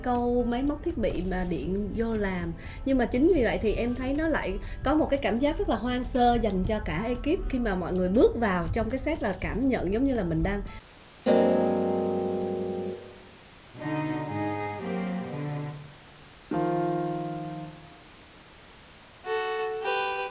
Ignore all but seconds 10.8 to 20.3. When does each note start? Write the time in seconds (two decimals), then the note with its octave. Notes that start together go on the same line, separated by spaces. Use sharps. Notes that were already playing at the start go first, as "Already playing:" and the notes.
11.26 G2 F#3 G#3 A#3 C4
13.78 B2 D3 D#4
14.26 G#2 D#4 G#4
14.82 F#3 A#3 C4 G4
15.26 B2 D3
16.51 D#3 F3 F4
19.25 F#4 A4
19.83 G4 B4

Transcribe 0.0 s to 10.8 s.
câu máy móc thiết bị mà điện vô làm. Nhưng mà chính vì vậy thì em thấy nó lại có một cái cảm giác rất là hoang sơ dành cho cả ekip khi mà mọi người bước vào trong cái set là cảm nhận giống như là mình đang